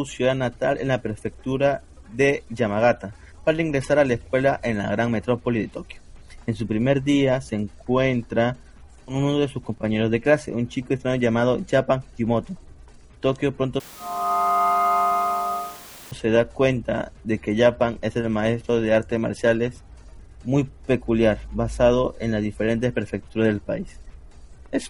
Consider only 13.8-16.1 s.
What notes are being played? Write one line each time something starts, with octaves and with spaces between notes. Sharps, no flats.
G3 A3 D4 F5 C6 D#6